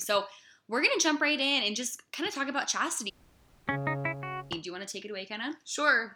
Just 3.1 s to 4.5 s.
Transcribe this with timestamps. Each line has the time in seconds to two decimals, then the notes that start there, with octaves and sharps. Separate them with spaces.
3.68 C#3 C#4
3.87 D#4
4.05 E4
4.23 F#4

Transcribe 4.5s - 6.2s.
Do you want to take it away, Kenna? Sure.